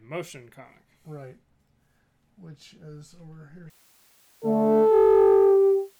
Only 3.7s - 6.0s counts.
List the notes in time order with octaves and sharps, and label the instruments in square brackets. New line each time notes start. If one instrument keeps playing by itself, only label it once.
[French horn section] D3 A3 [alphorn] A4
[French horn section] G4